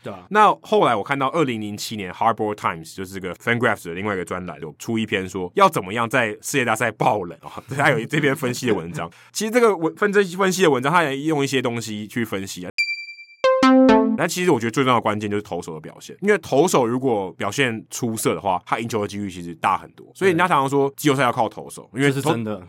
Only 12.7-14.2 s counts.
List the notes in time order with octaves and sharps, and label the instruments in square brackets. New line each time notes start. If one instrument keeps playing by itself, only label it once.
[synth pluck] D7
C5
C4
A3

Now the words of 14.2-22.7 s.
但其实我觉得最重要的关键就是投手的表现，因为投手如果表现出色的话，他赢球的几率其实大很多。所以人家常常说季后赛要靠投手，因为是真的。